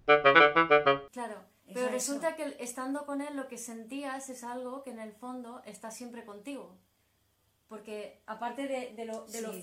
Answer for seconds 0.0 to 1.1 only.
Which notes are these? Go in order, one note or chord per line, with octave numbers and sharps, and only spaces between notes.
D3
C#3
E3
D3
E3
D3
C#3